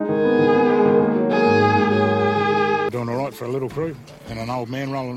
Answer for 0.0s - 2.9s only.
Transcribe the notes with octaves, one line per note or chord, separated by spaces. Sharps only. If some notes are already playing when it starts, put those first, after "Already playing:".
Already playing: G#3 D#4
D#3 G#4
B3
D#3
B3
G#3
D#3
A#3
F#3
A#3 G#4
G#2
A#3
G#2
F#3 G#4
A#3
G#3
D#3
D#3
G#3